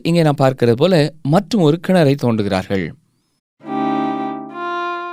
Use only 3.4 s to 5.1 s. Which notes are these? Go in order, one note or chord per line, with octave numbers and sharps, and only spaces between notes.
D2 C#4 D#4 E4 G4
F4